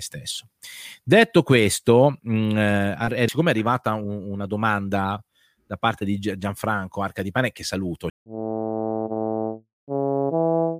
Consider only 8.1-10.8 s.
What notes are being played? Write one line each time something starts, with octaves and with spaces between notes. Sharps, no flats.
A2
A2
C#3
E3